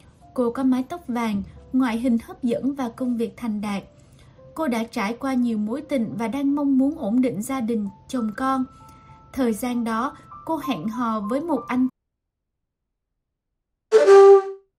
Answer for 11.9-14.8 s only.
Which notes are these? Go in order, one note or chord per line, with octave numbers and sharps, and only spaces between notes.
A4
D5
G4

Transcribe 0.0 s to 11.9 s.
Cô có mái tóc vàng, ngoại hình hấp dẫn và công việc thành đạt. Cô đã trải qua nhiều mối tình và đang mong muốn ổn định gia đình, chồng con. Thời gian đó, cô hẹn hò với một anh